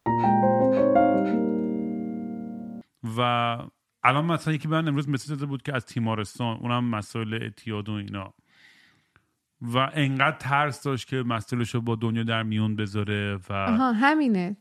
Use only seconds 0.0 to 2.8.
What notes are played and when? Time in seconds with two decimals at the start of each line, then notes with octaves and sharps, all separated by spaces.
0.06 A#2 A#5
0.24 G#3 G5
0.42 G#3 C5
0.60 C4 C5
0.77 D#4 C#5
0.95 D#4 F5
1.14 G3
1.31 A#3